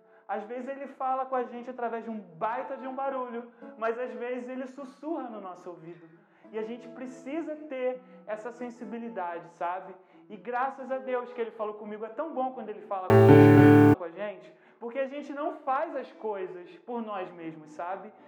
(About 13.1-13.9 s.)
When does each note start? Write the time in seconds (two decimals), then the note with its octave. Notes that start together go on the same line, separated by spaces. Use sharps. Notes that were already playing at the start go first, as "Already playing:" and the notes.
Already playing: A2 G4
13.28 D3
13.57 D3